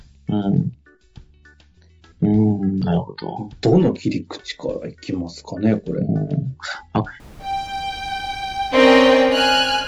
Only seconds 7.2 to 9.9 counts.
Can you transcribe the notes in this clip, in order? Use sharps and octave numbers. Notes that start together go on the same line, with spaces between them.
G5
C4 C#4 A#4 D5 D#5 G5
G#5 F6 F#6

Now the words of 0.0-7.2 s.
うん。うん、なるほど。どの切り口からいきますかね、これ。うん、あ